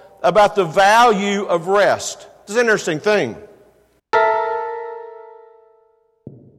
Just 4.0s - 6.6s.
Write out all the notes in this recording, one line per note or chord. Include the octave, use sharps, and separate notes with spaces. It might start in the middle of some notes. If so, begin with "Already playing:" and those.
A4 A#4 E5